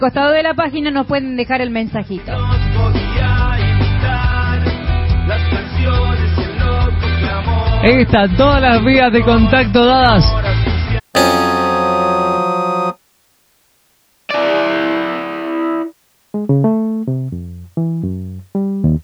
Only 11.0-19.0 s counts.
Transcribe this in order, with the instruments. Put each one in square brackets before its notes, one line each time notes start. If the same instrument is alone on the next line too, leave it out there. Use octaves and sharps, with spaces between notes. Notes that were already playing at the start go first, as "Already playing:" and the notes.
[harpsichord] F2 C#4 [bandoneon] F3 F#3 D#6
[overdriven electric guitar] E4 D5
[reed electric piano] G#3
C#3
A3
C3
F2
E3
F#2
G3
D#2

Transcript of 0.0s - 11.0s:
costado de la página nos pueden dejar el mensajito. Están todas las vías de contacto dadas